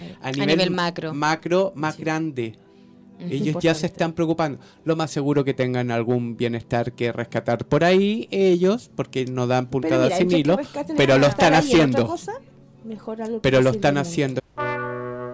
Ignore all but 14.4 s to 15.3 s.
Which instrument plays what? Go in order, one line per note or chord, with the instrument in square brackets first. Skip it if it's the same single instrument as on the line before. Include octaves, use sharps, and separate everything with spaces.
[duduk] B2 [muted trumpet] D4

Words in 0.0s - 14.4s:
a nivel, nivel macro. macro más grande. Ellos ya se están preocupando. Lo más seguro que tengan algún bienestar que rescatar por ahí ellos, porque no dan puntadas mira, sin hilo, pero lo están haciendo. cosa, mejor algo Pero lo están haciendo.